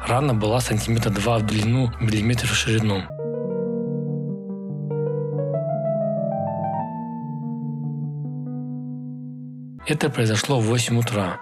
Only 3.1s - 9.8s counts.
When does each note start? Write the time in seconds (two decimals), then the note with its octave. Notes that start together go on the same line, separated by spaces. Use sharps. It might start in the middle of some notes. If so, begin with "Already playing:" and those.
Already playing: D3 D#5
3.19 A#4
3.24 A#3
3.34 B4
3.44 F#3
3.50 A#4
3.66 A#3
3.87 D3
4.07 D3
4.29 G3
4.50 G3
4.70 D3
4.90 D3 A#4
5.06 B4
5.12 D3
5.33 D3
5.38 C#5
5.54 E3 E5
5.69 F5
5.75 G#3
5.85 E5
5.95 G#3
6.01 D#5
6.17 E3 D5
6.32 G5
6.38 G#2
6.47 A5
6.58 E3
6.64 G5
6.74 A#5
6.79 A#3 A5
7.00 A#3
7.21 D3
7.42 A#3
7.62 D3
7.84 D3
8.04 D3
8.25 B3
8.46 B3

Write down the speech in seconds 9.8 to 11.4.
Это произошло в 8 утра.